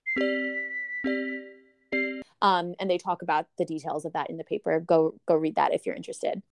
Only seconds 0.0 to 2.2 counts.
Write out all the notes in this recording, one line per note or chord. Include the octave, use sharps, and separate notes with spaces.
C7
C4 G4 D5 B6
C4 G4 D5
C4 G4 D5 C7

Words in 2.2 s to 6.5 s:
um, and they talk about the details of that in the paper. Go go read that if you're interested.